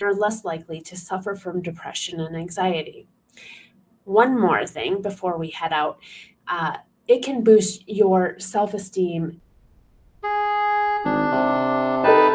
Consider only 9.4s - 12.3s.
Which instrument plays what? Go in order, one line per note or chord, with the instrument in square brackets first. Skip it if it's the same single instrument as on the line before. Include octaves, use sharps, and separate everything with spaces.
[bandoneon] G#4
[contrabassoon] G#1 [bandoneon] D4
[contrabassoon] C3
[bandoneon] D#4 B4 A5 [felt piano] A4 D#5 G5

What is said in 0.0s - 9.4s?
are less likely to suffer from depression and anxiety. One more thing before we head out uh, it can boost your self esteem